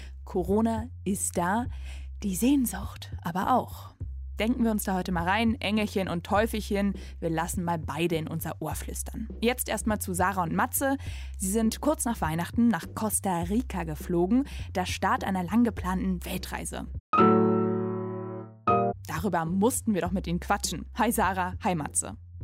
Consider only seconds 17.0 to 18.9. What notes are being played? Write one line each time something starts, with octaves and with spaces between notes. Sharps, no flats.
D#6
A2 F#3 A3 E6
A#2 G3 A#3 D#6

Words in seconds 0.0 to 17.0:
Corona ist da, die Sehnsucht aber auch. Denken wir uns da heute mal rein, Engelchen und Teufelchen, wir lassen mal beide in unser Ohr flüstern. Jetzt erstmal zu Sarah und Matze. Sie sind kurz nach Weihnachten nach Costa Rica geflogen, der Start einer lang geplanten Weltreise.